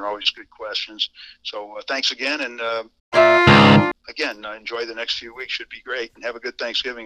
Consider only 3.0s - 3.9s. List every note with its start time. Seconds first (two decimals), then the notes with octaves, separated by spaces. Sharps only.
3.14 A#2 F4 D5 E5
3.47 C#2 G#2 D#3 D4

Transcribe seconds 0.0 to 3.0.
They're always good questions. So uh, thanks again, and uh,